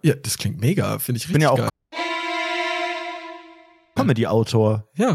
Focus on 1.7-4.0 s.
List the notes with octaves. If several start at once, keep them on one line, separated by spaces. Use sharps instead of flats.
E4 F4